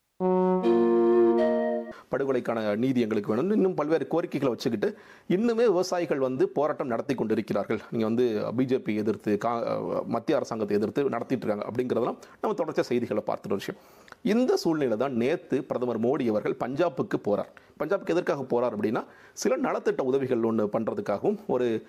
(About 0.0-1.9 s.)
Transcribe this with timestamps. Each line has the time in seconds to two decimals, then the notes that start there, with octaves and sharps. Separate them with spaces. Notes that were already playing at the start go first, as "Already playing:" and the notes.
0.21 F#3
0.64 A#3 F4
1.38 D#5